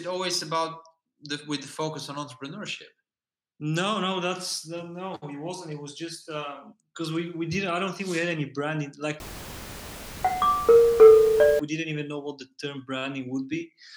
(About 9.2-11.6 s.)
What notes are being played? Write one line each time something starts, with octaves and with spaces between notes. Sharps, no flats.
F#5
D6
A#4
A4
D5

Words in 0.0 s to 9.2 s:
it always about the, with the focus on entrepreneurship? No, no, that's no, it wasn't. It was just because um, we we didn't. I don't think we had any branding. Like